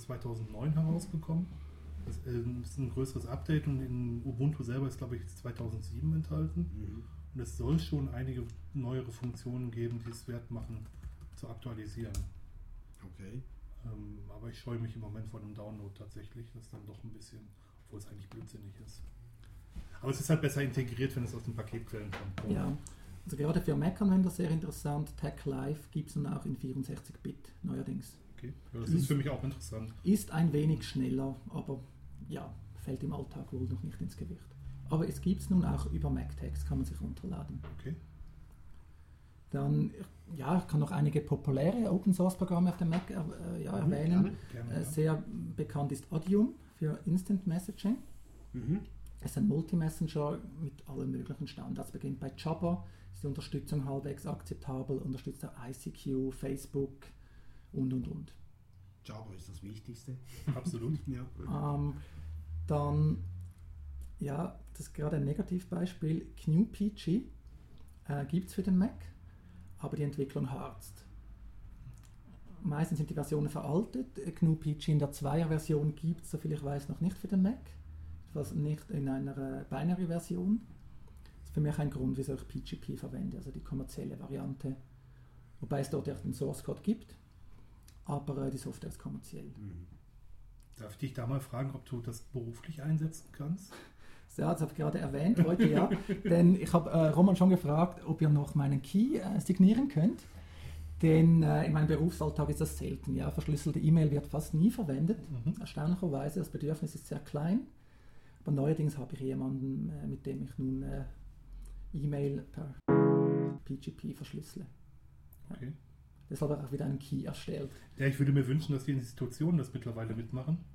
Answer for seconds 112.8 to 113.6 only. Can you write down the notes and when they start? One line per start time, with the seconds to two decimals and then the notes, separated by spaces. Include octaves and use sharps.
112.88 C#3 E3 G#3